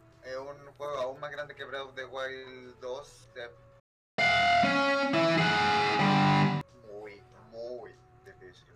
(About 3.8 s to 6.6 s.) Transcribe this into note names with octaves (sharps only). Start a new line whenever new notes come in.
F5 F#5
C#4
E3 E4
G#4 F#5
D3 G3